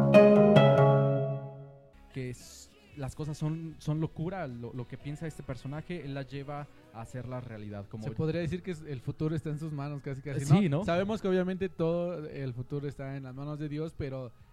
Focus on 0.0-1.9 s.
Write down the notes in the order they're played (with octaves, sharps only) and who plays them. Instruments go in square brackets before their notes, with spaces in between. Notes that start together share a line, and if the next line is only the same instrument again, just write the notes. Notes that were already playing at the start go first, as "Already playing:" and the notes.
Already playing: [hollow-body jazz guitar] C#2
G#3 D#5
D#2
C#3 E5
C#3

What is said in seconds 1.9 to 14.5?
que las cosas son, son locura, lo, lo que piensa este personaje, él las lleva a hacerla realidad. Como Se podría decir que el futuro está en sus manos, casi casi. Sí, ¿no? Sabemos que obviamente todo el futuro está en las manos de Dios, pero